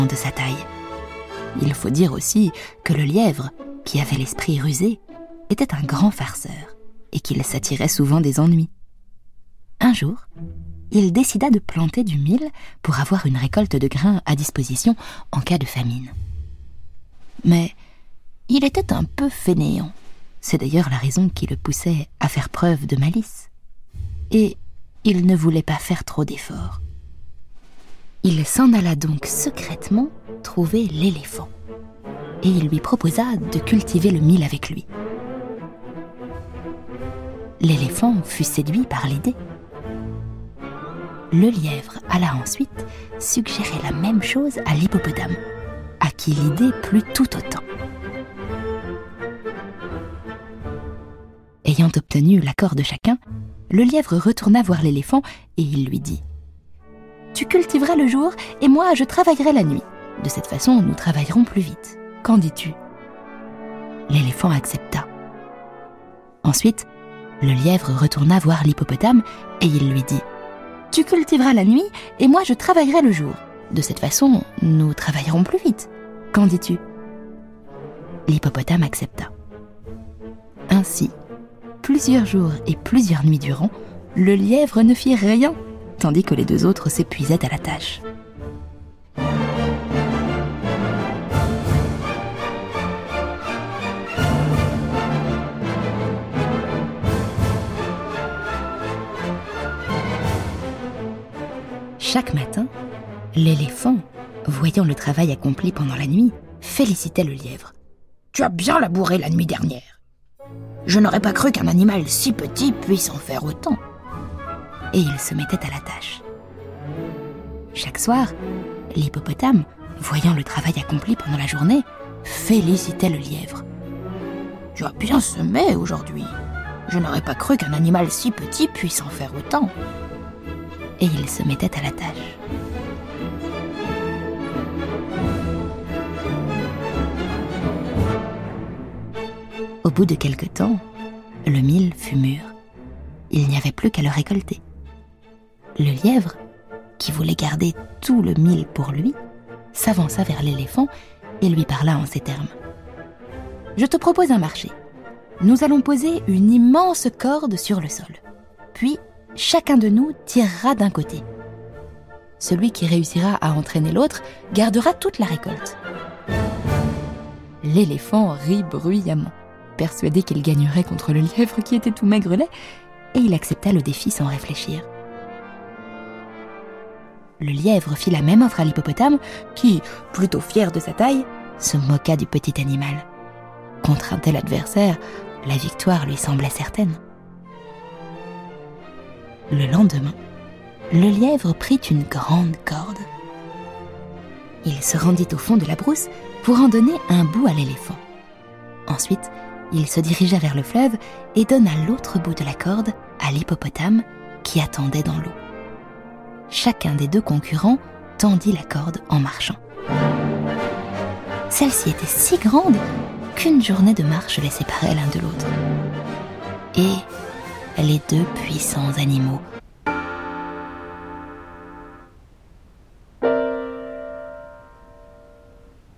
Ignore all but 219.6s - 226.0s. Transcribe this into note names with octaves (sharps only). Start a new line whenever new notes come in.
F2 D4 A4 A5 F6 D7
C4 A#4 D5 E5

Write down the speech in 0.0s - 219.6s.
de sa taille. Il faut dire aussi que le lièvre, qui avait l'esprit rusé, était un grand farceur et qu'il s'attirait souvent des ennuis. Un jour, il décida de planter du mil pour avoir une récolte de grains à disposition en cas de famine. Mais il était un peu fainéant. C'est d'ailleurs la raison qui le poussait à faire preuve de malice. Et il ne voulait pas faire trop d'efforts. Il s'en alla donc secrètement trouver l'éléphant. Et il lui proposa de cultiver le mil avec lui. L'éléphant fut séduit par l'idée. Le lièvre alla ensuite suggérer la même chose à l'hippopotame, à qui l'idée plut tout autant. Ayant obtenu l'accord de chacun, le lièvre retourna voir l'éléphant et il lui dit Tu cultiveras le jour et moi je travaillerai la nuit. De cette façon, nous travaillerons plus vite. Qu'en dis-tu? L'éléphant accepta. Ensuite, le lièvre retourna voir l'hippopotame et il lui dit Tu cultiveras la nuit et moi je travaillerai le jour. De cette façon, nous travaillerons plus vite. Qu'en dis-tu? L'hippopotame accepta. Ainsi, plusieurs jours et plusieurs nuits durant, le lièvre ne fit rien, tandis que les deux autres s'épuisaient à la tâche. Chaque matin, l'éléphant, voyant le travail accompli pendant la nuit, félicitait le lièvre. Tu as bien labouré la nuit dernière. Je n'aurais pas cru qu'un animal si petit puisse en faire autant. Et il se mettait à la tâche. Chaque soir, l'hippopotame, voyant le travail accompli pendant la journée, félicitait le lièvre. Tu as bien semé aujourd'hui. Je n'aurais pas cru qu'un animal si petit puisse en faire autant. Et il se mettait à la tâche. Au bout de quelque temps, le mil fut mûr. Il n'y avait plus qu'à le récolter. Le lièvre, qui voulait garder tout le mil pour lui, s'avança vers l'éléphant et lui parla en ces termes. Je te propose un marché. Nous allons poser une immense corde sur le sol. Puis, chacun de nous tirera d'un côté. Celui qui réussira à entraîner l'autre gardera toute la récolte. L'éléphant rit bruyamment persuadé qu'il gagnerait contre le lièvre qui était tout maigrelet, et il accepta le défi sans réfléchir. Le lièvre fit la même offre à l'hippopotame, qui, plutôt fier de sa taille, se moqua du petit animal. Contre un tel adversaire, la victoire lui semblait certaine. Le lendemain, le lièvre prit une grande corde. Il se rendit au fond de la brousse pour en donner un bout à l'éléphant. Ensuite, il se dirigea vers le fleuve et donna l'autre bout de la corde à l'hippopotame qui attendait dans l'eau. Chacun des deux concurrents tendit la corde en marchant. Celle-ci était si grande qu'une journée de marche les séparait l'un de l'autre. Et les deux puissants animaux